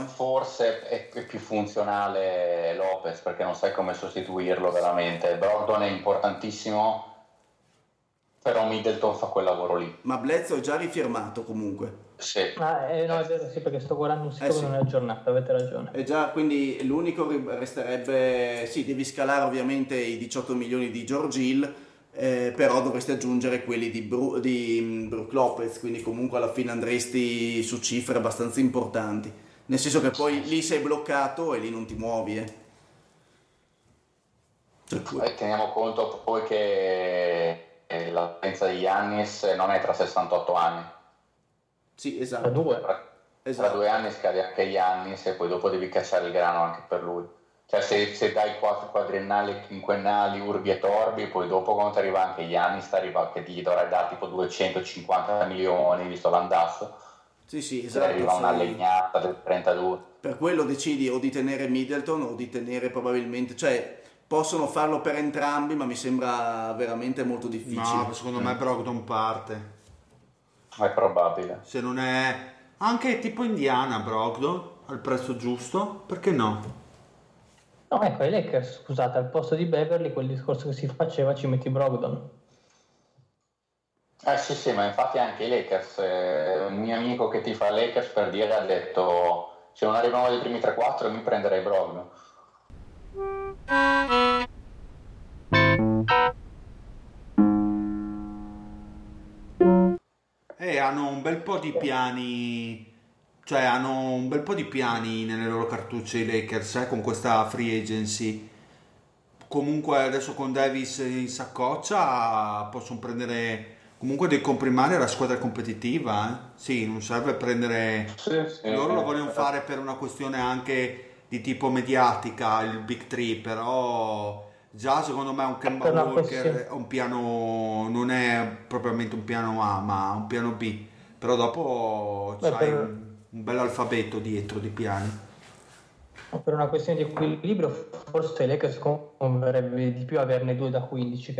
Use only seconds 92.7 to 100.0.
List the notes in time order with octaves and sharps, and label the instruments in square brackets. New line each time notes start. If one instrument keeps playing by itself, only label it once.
[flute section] G4
[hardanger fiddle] C#4 [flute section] B5 C#6 G6
[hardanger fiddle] B3 [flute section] C#6 E6
[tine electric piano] G#1 E4 C5 A6 C#7
A2
B4 F#5 A#5 E6 G6
[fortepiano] G#2
[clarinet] F#3 [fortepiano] F4